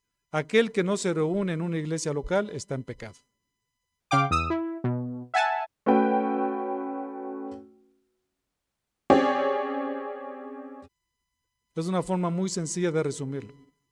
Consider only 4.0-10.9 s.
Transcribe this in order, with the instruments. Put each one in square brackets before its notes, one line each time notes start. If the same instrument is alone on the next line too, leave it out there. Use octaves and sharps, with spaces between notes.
[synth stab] C#3 F5 G5 D6
E2 D#6 E6
E4
B2
E5 F#5 G#5 A5
[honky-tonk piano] A3 C#4 F#4 B4 G5
C4 C#4 G4 G#4 C#5 D5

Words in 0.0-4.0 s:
Aquel que no se reúne en una iglesia local está en pecado.